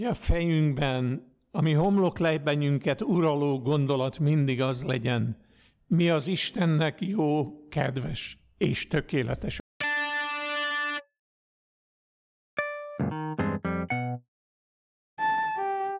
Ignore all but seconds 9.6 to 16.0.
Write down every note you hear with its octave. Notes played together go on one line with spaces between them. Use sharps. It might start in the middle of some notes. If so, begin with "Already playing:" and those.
D5 A5
D5
C#2 F#2 A#2
D#3
E2 G2 G#3 C4 D4
F2 G3
B2 F#5
A5
G4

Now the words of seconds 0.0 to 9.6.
a fejünkben, ami homloklejbenünket uraló gondolat mindig az legyen, mi az Istennek jó, kedves és tökéletes